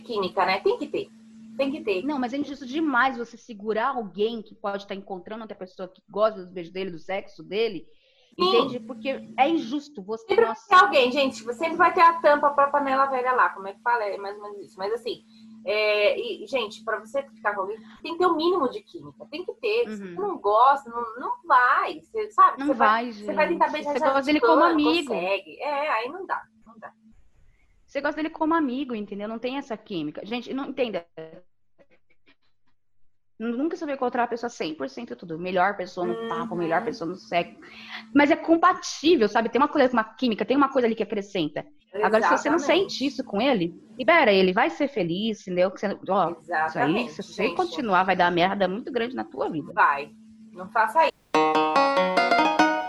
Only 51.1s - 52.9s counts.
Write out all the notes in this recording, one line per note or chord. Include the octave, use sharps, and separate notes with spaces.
D#3
D#3
C#4
F#3
B3 F5
F5
D#4
G#5
D#4 F#5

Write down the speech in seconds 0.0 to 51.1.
química, né? Tem que ter. Tem que ter. Não, mas é injusto demais você segurar alguém que pode estar encontrando outra pessoa que gosta dos beijos dele, do sexo dele. Entende? Porque é injusto você. Sempre vai ter alguém, gente. Sempre vai ter a tampa pra panela velha lá. Como é que fala? É mais ou menos isso. Mas assim, é, e, gente, pra você ficar com alguém, tem que ter um mínimo de química. Tem que ter. Se Uhum. você não gosta, não, não vai. Você sabe? não você vai, gente. Você vai tentar beijar Você gosta de dele como amigo. Consegue. É, aí não dá. Não dá. Você gosta dele como amigo, entendeu? Não tem essa química. Gente, não entenda. Nunca você vai encontrar a pessoa 100% tudo. Melhor pessoa no papo, Uhum. melhor pessoa no sexo. Mas é compatível, sabe? Tem uma coisa, uma química, tem uma coisa ali que acrescenta. Agora, se você não Exatamente. sente isso com ele, libera ele, vai ser feliz, entendeu? Que você, ó, isso aí, Exatamente. se você gente. continuar, vai dar merda muito grande na tua vida. Vai. Não faça